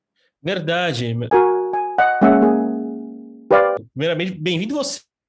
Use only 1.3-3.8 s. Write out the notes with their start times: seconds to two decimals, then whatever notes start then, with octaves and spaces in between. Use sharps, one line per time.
1.31 F#4 A#4 G#5
1.73 G#5
1.98 D#5 F#5
2.21 G#3 A#3 C#4 G#4 E5 F#5
2.41 A#3 G#4
3.51 G4 B4 C5 D5 F5